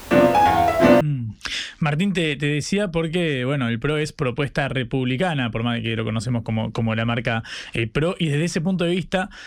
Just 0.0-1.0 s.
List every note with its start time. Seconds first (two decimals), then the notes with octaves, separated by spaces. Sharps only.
0.11 C3 F3 B3 D4
0.35 G#5
0.45 E2 F5
0.68 E5
0.80 C3 F3 B3 D4